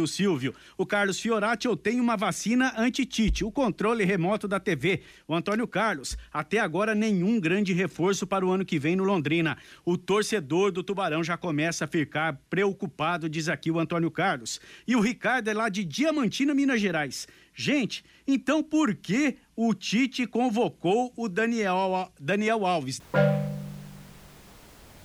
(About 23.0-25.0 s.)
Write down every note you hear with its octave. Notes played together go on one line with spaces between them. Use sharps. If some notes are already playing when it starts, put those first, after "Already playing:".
D3 G3 B4 D5 D#5 G5